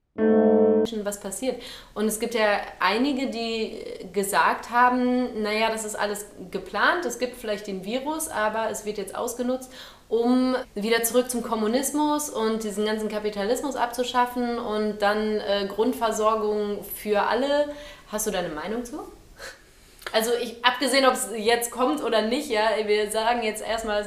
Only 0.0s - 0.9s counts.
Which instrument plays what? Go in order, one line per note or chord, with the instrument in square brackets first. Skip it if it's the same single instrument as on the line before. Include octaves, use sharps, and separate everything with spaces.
[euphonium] G#2 [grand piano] A3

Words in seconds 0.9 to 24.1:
was passiert. Und es gibt ja einige, die gesagt haben, naja, das ist alles geplant, es gibt vielleicht den Virus, aber es wird jetzt ausgenutzt, um wieder zurück zum Kommunismus und diesen ganzen Kapitalismus abzuschaffen und dann äh, Grundversorgung für alle. Hast du da eine Meinung zu? Also ich, abgesehen, ob es jetzt kommt oder nicht, ja, wir sagen jetzt erstmal, es